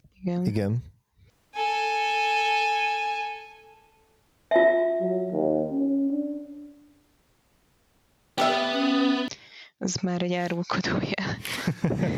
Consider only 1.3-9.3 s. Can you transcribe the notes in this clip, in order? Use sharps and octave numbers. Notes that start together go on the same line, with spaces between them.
A4 G#5
F4 E5
F#3
D#2
C#4
D4
B3 G4 A4 E5
C#4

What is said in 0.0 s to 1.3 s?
igen. Igen.